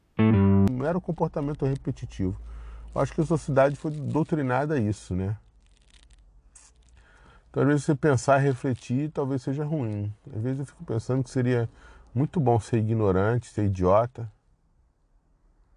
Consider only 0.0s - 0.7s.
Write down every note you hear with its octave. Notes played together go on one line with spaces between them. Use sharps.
A2 A3
G2 G3